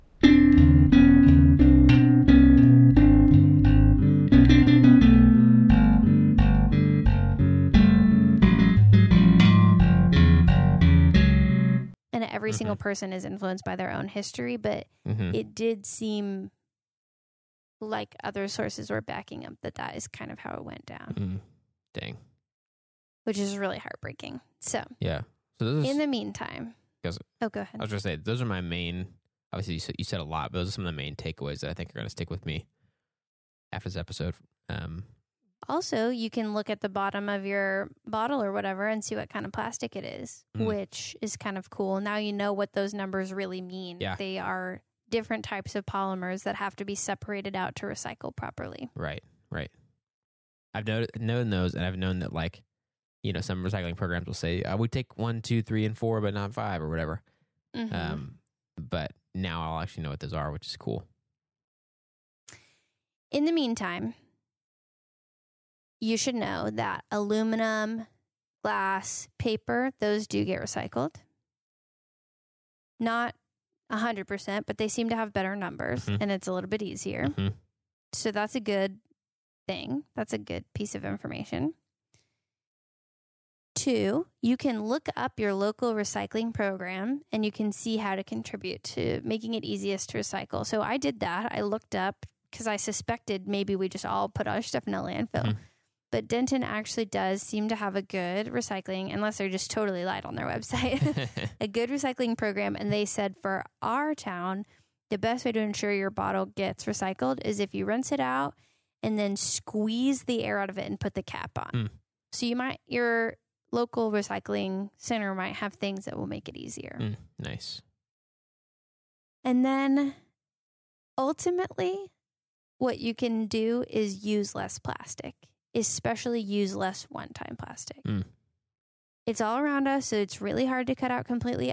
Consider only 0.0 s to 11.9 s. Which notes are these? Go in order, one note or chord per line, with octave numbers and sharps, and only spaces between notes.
E1 C4 D4
D#2 C#3
E1 B3 C#4
D#2 C#3
C2 C4 D4
B2
C2 B3 C#4
B2
G#1 C4 D4
G2 D3
G#1
G2 D3
B1 B3 C#4
C4 D4
B2 C4 D4
B3 C#4
B1 A3 B3
B2
G1
G2 D3
G1
G2 D3
F#1
F#2 C#3
F#1 G3 A3
F#2 C#3
A1 F#3 G#3
F#3 G#3
G#2
F#3 G#3
A1 F3 G3
G#2
F#1
E2 C#3
F#1
E2 C#3
C#2 F#3 G#3
C3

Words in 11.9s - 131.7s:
and every single person is influenced by their own history, but Mm-hmm. it did seem like other sources were backing up that that is kind of how it went down, Mm. Dang. which is really heartbreaking. So, Yeah. So are, in the meantime, oh, go ahead. I was just say those are my main. Obviously, you said, you said a lot, but those are some of the main takeaways that I think are going to stick with me after this episode. Um, Also, you can look at the bottom of your bottle or whatever and see what kind of plastic it is, Mm. which is kind of cool. Now you know what those numbers really mean. Yeah. They are different types of polymers that have to be separated out to recycle properly. right. Right. I've known, known those, and I've known that like, you know, some recycling programs will say I would take one, two, three, and four, but not five or whatever. Mhm. Um, but now I'll actually know what those are, which is cool. In the meantime, you should know that aluminum, glass, paper, those do get recycled. Not 100%, but they seem to have better numbers Mhm. and it's a little bit easier. Mhm. So that's a good thing. That's a good piece of information. Two, you can look up your local recycling program and you can see how to contribute to making it easiest to recycle. So I did that. I looked up because I suspected maybe we just all put our stuff in a landfill. Mhm. But Denton actually does seem to have a good recycling, unless they're just totally lied on their website, a good recycling program. And they said for our town, the best way to ensure your bottle gets recycled is if you rinse it out and then squeeze the air out of it and put the cap on. Mm. So you might, your local recycling center might have things that will make it easier. Mm, nice. And then ultimately, what you can do is use less plastic, especially use less one time plastic. Mm. It's all around us, so it's really hard to cut out completely.